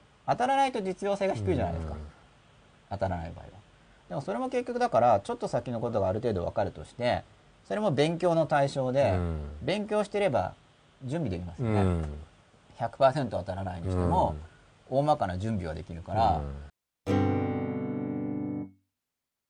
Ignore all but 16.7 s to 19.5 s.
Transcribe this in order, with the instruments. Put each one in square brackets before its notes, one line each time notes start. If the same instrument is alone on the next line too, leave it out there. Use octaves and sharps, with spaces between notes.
[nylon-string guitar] G2 B2 D3 C4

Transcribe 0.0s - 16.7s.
当たらないと実用性が低いじゃないですか。うん。当たらない場合は。でもそれも結局だから、ちょっと先のことがある程度わかるとして、それも勉強の対象で、うん。勉強してれば準備できますよね。うん。100%当たらないにしても、大まかな準備はできるから、うん。